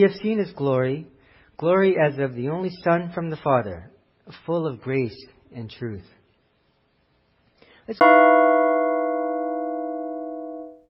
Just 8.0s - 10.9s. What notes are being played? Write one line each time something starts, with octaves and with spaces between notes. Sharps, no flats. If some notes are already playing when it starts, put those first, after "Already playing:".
D#4 E4 B4 E5 F5 C#6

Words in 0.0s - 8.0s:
have seen his glory, glory as of the only Son from the Father, full of grace and truth. Let's